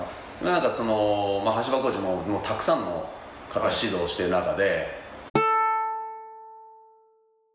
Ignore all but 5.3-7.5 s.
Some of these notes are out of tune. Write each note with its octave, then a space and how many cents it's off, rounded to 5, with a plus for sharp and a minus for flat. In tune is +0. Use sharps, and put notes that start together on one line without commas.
A4 +10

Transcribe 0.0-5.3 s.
うん。なんかその、まあ、橋場コーチももうたくさんの方はい指導してる中で、